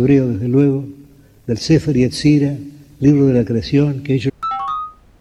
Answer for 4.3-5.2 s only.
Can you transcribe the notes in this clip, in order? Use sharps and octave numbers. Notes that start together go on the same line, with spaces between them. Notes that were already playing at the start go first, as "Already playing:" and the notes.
E6
G5
C#6
D#6